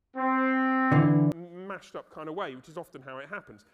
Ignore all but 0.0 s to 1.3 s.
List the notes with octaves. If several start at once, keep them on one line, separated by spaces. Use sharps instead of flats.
C4
D3 E3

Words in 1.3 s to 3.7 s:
mashed up kind of way, which is often how it happens.